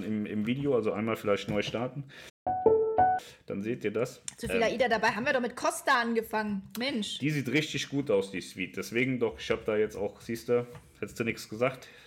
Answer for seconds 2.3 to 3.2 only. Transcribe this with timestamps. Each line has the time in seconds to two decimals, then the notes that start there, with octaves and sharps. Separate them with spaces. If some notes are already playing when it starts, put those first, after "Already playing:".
2.47 F#5
2.66 A4
2.98 F#5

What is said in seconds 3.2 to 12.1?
Dann seht ihr das. Zu viel ähm, AIDA dabei haben wir doch mit Costa angefangen. Mensch. Die sieht richtig gut aus, die Suite. Deswegen doch, ich habe da jetzt auch, siehst du, hättest du nichts gesagt,